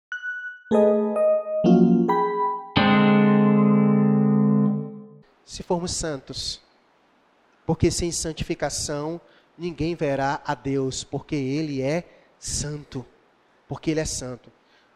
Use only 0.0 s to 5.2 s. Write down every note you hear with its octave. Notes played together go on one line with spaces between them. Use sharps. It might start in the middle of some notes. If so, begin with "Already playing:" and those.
F#6
A3 G#4 A4 B4 D#5
D#5
F3 F#3 A#3 C#4 F4
G#4 G5 B5
D3 G#3 C4 D4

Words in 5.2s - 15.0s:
se formos santos. Porque sem santificação, ninguém verá a Deus, porque ele é santo. Porque ele é santo.